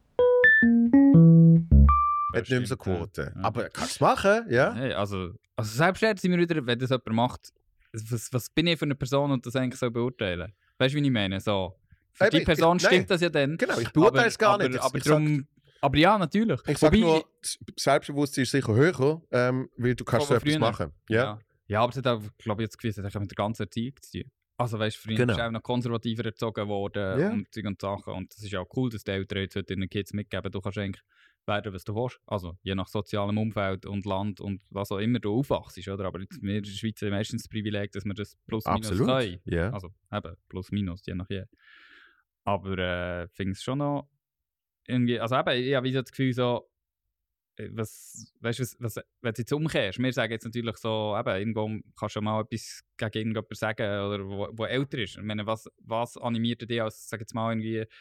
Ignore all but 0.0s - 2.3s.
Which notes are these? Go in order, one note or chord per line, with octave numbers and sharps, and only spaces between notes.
B4
A6
A#3
C#4
E3
C#2
D6